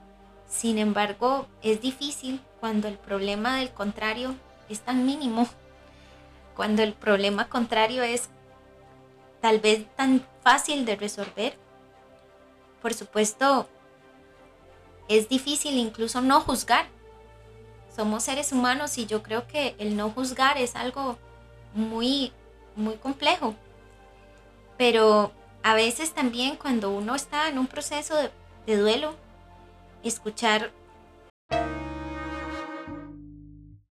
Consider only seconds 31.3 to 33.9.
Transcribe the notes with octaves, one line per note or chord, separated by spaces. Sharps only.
C#2 E3 A#3 C#4 D#4 E5
G#1 D4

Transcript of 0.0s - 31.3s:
sin embargo es difícil cuando el problema del contrario es tan mínimo, cuando el problema contrario es tal vez tan fácil de resolver. Por supuesto, es difícil incluso no juzgar. Somos seres humanos y yo creo que el no juzgar es algo muy, muy complejo. Pero a veces también cuando uno está en un proceso de, de duelo, escuchar